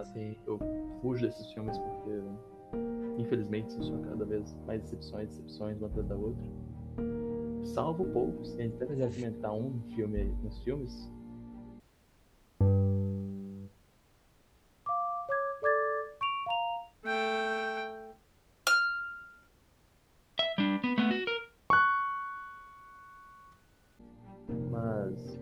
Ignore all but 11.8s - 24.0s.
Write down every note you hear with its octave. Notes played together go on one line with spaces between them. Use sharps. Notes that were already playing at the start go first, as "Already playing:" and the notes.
G2
F5 D6
C#5 D6 G#6
A4 D5 D6 G#6 A6
C#6 D7 F7
F5 A#5 F7
A3 G5
F6
E5
G3 D4
B3
A3 B3
F#4
A#4
C#6 F#6